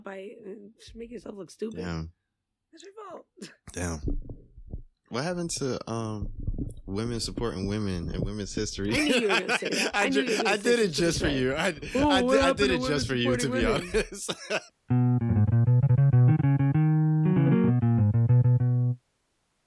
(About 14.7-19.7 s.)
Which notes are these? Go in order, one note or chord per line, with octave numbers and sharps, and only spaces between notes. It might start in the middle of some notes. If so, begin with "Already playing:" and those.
B2
A#2
F#2
G#2
G#2
A#2
B2
C#3
B2
C#3
B2
D#3
D#3
C#3
C#3
D#3
F#3
C#3 E3
B3
F#3 A#3
C#3
B2
A#2
G#2
A#2
B2
B2
B2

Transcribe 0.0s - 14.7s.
by uh, make yourself look stupid. Damn, That's your fault. damn. What happened to um women supporting women and women's history? I knew you were gonna say that. I I, knew you were gonna I did it just for you. I, Ooh, I, did, I did it just for you, to be women? honest.